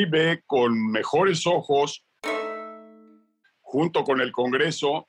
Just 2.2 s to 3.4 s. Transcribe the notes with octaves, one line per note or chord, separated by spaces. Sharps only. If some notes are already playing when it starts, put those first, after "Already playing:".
A3 D#4 E5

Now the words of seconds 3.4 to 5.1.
junto con el Congreso,